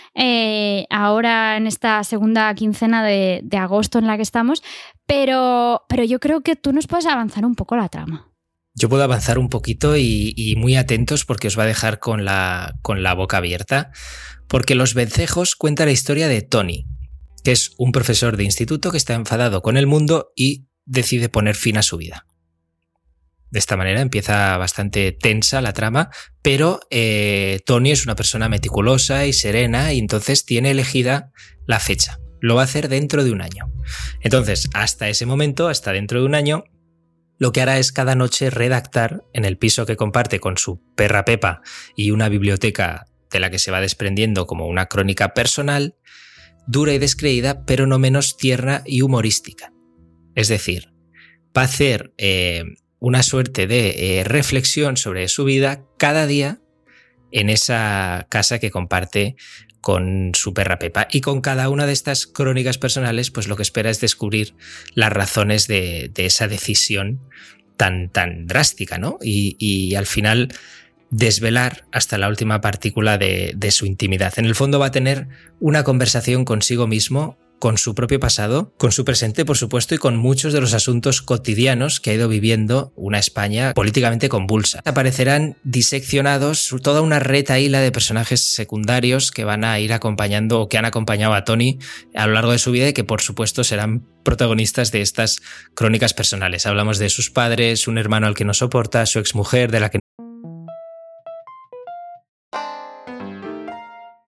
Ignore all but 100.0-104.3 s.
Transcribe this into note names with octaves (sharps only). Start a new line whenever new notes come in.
A#3
E3
E5
E5
C6
B4
F5
G#3 C4 D4
B3
G2
D#3 A3 G4
F5 A#5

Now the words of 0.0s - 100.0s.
eh, ahora en esta segunda quincena de, agosto en la que estamos, pero, pero yo creo que tú nos puedes avanzar un poco la trama. Yo puedo avanzar un poquito y, muy atentos porque os va a dejar con la, con la boca abierta, porque Los Vencejos cuenta la historia de Tony, que es un profesor de instituto que está enfadado con el mundo y decide poner fin a su vida. De esta manera empieza bastante tensa la trama, pero eh, Tony es una persona meticulosa y serena y entonces tiene elegida la fecha. Lo va a hacer dentro de un año. Entonces, hasta ese momento, hasta dentro de un año, lo que hará es cada noche redactar en el piso que comparte con su perra Pepa y una biblioteca de la que se va desprendiendo como una crónica personal, dura y descreída, pero no menos tierna y humorística. Es decir, va a hacer eh, una suerte de eh, reflexión sobre su vida cada día en esa casa que comparte con su perra Pepa. Y con cada una de estas crónicas personales, pues lo que espera es descubrir las razones de, esa decisión tan, tan drástica, ¿no? Y, al final desvelar hasta la última partícula de, de su intimidad. En el fondo va a tener una conversación consigo mismo con su propio pasado, con su presente, por supuesto, y con muchos de los asuntos cotidianos que ha ido viviendo una España políticamente convulsa. Aparecerán diseccionados toda una retaíla de personajes secundarios que van a ir acompañando o que han acompañado a Tony a lo largo de su vida y que, por supuesto, serán protagonistas de estas crónicas personales. Hablamos de sus padres, un hermano al que no soporta, su exmujer de la que